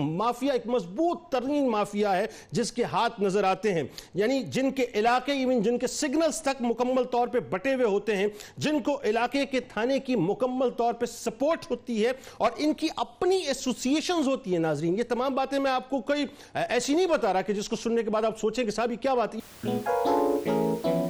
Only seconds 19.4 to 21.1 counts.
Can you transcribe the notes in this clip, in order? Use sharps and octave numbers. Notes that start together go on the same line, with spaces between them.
A#2 G#3 B3
A#4 B4 C#5 F5 G#5
C#4 D4 F4 G#4 A4 B4
E3 A3 C#4 G#4 A#4
E3 F3 B3 C#4 E4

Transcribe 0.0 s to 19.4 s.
مافیا ایک مضبوط ترین مافیا ہے جس کے ہاتھ نظر آتے ہیں۔ یعنی جن کے علاقے ایون جن کے سگنلز تک مکمل طور پہ بٹے ہوئے ہوتے ہیں، جن کو علاقے کے تھانے کی مکمل طور پہ سپورٹ ہوتی ہے اور ان کی اپنی ایسوسیشنز ہوتی ہیں، ناظرین۔ یہ تمام باتیں میں آپ کو کوئی ایسی نہیں بتا رہا کہ جس کو سننے کے بعد آپ سوچیں کہ صاحب یہ کیا بات ہے؟